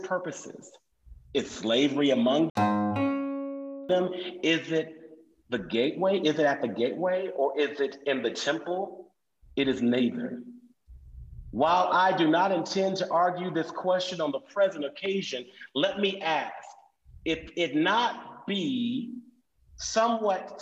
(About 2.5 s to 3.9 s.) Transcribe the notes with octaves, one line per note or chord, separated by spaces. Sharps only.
G#2
C#4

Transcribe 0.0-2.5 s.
purposes. Is slavery among